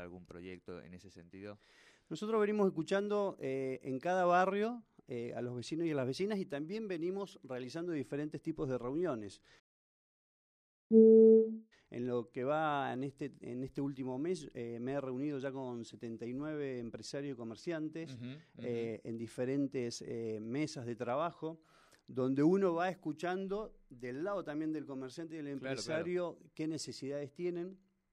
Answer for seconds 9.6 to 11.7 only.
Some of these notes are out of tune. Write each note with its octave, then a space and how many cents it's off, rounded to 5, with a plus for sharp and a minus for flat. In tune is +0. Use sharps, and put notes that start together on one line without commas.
A3 +20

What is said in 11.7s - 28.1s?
En lo que va en este, en este último mes eh, me he reunido ya con 79 empresarios y comerciantes en diferentes mesas de trabajo donde uno va escuchando del lado también del comerciante y del empresario qué necesidades tienen